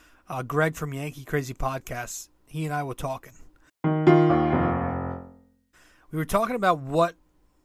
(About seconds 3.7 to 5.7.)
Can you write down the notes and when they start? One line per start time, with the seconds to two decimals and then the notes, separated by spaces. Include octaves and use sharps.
3.84 D#3
4.07 D#3 F4
4.30 D#2
4.52 F1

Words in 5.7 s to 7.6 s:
We were talking about what,